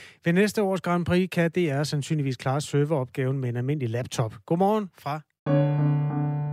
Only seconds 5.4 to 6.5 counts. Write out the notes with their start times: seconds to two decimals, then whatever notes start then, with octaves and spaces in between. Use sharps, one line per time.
5.46 D3 C#5
5.78 D3
6.10 D3